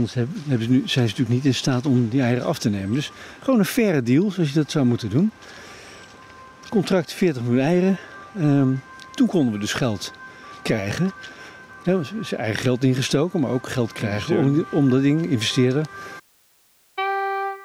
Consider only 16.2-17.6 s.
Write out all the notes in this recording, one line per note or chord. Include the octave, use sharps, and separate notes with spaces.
G4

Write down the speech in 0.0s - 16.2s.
hebben ze nu, zijn ze natuurlijk niet in staat om die eieren af te nemen. Dus gewoon een faire deal, zoals je dat zou moeten doen. Contract 40 miljoen eieren. Ehm, toen konden we dus geld krijgen. Ja, zijn eigen geld ingestoken, maar ook geld krijgen om, om dat ding investeren